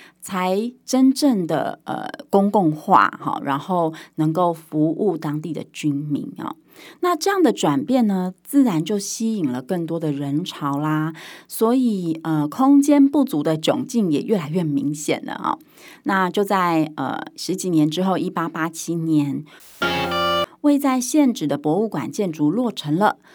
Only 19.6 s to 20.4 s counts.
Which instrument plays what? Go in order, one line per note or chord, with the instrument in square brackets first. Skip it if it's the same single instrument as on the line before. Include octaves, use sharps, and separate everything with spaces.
[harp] F2 F6 [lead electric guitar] C#4 G#4
[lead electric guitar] D5